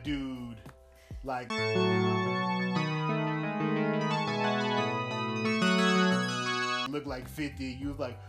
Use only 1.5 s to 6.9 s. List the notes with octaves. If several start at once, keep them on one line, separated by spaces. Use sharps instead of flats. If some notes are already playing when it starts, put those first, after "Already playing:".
Already playing: A3 A5 C#6
A2
F#3
A2
F#3
B2
B2
B2
D#3 B5 D#6
D#3
A3
A3
G#3
D#3
D#3
D#3
B5
G#3 A5 C#6
B2 E5 G#5
G#3 F#5 A5
B2 G#5 B5
A2 B5 D#6
A2
A3 B5 D#6
A3
D#6
A3 C#6 E6
F#3 D#6 F#6
A3 E6 G#6
F#3
B2 E6 G#6
G#6
B2 D#6 F#6
B2 C#6 E6
B2 C#6 E6